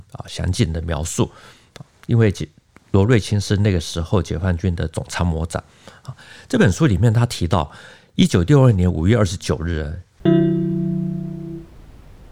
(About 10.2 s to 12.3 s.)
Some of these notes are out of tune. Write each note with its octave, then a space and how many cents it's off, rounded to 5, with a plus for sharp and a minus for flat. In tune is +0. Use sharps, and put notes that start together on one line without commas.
D3 +45 F#3 -30 E4 +20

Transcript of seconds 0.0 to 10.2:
啊详尽的描述。因为罗瑞卿是那个时候解放军的总参谋长啊。这本书里面他提到，一九六二年五月二十九日，